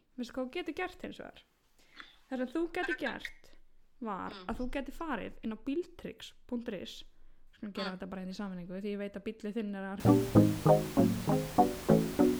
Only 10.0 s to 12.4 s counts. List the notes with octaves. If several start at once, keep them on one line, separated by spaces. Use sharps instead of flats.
A#2 G3 B3 D4
A2 E3 G#3 C4 D#4
D#3 G#3 C4 D#4 F#4
A2 F#3 A#3 C#4
D#3 G#3 C4
G3 B3 D4 F#4
E3 A3 C#4 F#4
F#3 B3 D4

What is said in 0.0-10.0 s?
veistu hvað þú getur gert hins vegar? Það sem þú getur gert var að þú getur farið inn á bíltryggs.is skulum gera þetta bara hérna í saminningu því ég veit að bílið þinn er að